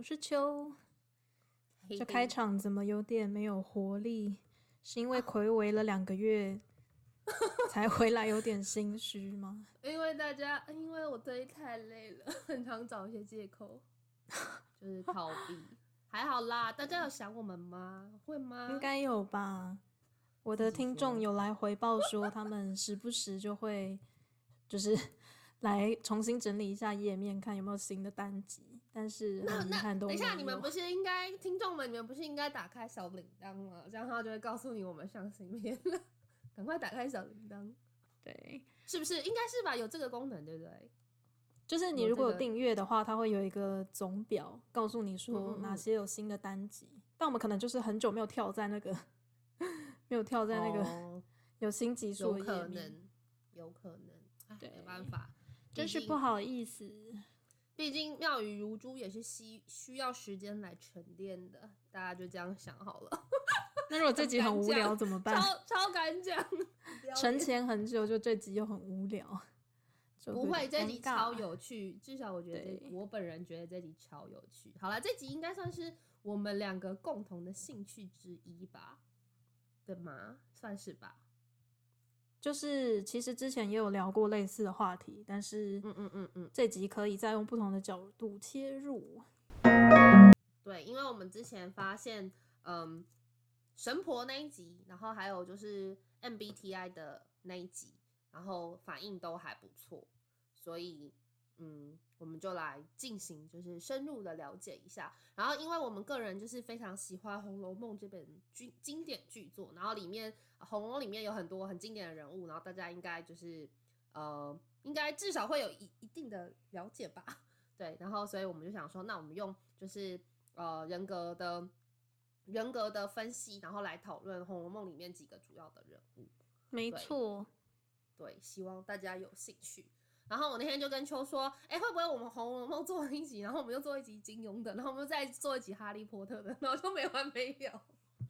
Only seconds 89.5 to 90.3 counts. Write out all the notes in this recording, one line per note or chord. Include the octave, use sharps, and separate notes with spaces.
A#2 D#5
C#5 D#5
G3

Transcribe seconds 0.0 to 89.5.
我是秋。这开场怎么有点没有活力？是因为暌违了两个月才回来，有点心虚吗？因为大家，因为我最近太累了， 很常找一些借口，就是逃避。还好啦，大家有想我们吗？会吗？应该有吧。我的听众有来回报说，他们时不时就会，就是。来重新整理一下页面，看有没有新的单集。但是那那等一下，你们不是应该听众们，你们不是应该打开小铃铛吗？这样他就会告诉你我们上新片了。赶快打开小铃铛，对，是不是应该是吧？有这个功能，对不对？就是你如果有订阅的话，它会有一个总表，告诉你说哪些有新的单集。嗯嗯，但我们可能就是很久没有跳在那个，没有跳在那个有新集数的页面，有可能，有可能，对，没办法。真是不好意思，毕竟妙语如珠也是需需要时间来沉淀的，大家就这样想好了。那如果这集很无聊怎么办？超超敢讲，沉潜很久，就这集又很无聊。不会，这集超有趣，至少我觉得我本人觉得这集超有趣。好了，这集应该算是我们两个共同的兴趣之一吧？对吗？算是吧。就是其实之前也有聊过类似的话题，但是嗯嗯嗯嗯，这集可以再用不同的角度切入。